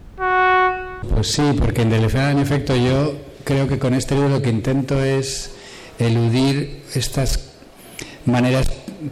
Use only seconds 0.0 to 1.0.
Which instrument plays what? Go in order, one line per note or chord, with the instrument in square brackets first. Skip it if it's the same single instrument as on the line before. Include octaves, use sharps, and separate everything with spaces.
[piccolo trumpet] F#4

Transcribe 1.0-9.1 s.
Pues sí, porque en realidad, en efecto, yo creo que con este libro lo que intento es eludir estas maneras